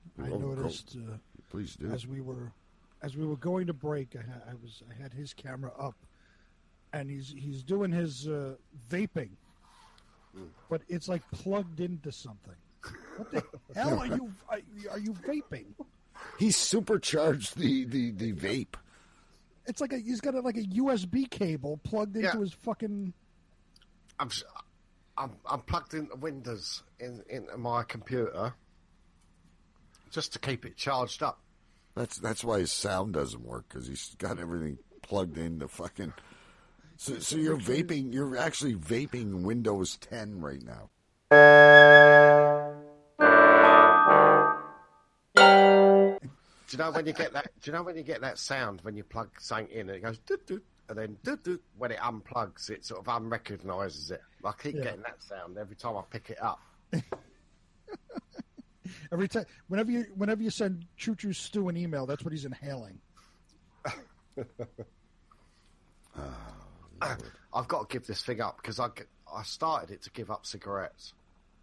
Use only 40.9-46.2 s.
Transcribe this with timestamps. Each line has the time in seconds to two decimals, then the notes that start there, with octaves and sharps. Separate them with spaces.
41.32 D3 G#6
43.21 F#2 A2 D4 G6
43.63 A5 D6 D#6
44.06 D2 D#3 G3
45.37 G3 B4 C#5 D#5 F#5 G5 A#5 F6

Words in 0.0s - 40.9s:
I Oh, noticed go. uh, Please do. as we were as we were going to break. I, I was I had his camera up, and he's he's doing his uh, vaping, but it's like plugged into something. What the hell are you are you vaping? He supercharged the, the, the vape. It's like a he's got a, like a USB cable plugged into Yeah. his fucking. I'm, s- I'm, I'm plugged into Windows in, into my computer just to keep it charged up. That's that's why his sound doesn't work because he's got everything plugged into fucking. So, so you're vaping. You're actually vaping Windows 10 right now.